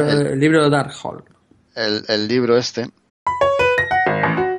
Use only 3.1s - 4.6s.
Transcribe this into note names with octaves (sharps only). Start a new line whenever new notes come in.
B5
C#5
B4
A#6
F#5
G#1
A1
F#4